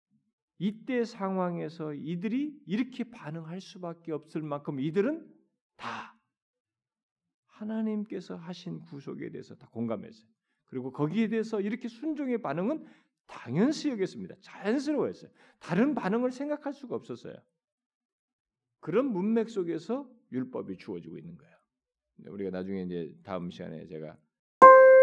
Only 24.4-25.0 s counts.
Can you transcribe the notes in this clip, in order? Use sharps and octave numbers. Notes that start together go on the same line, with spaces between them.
C5